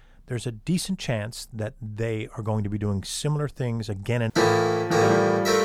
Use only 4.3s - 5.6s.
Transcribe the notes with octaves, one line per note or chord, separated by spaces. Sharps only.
A2 E3 F3 A#3 E4
A2 E3 F3 A#3
G3
F3
A3 C4 F4 A#4 E5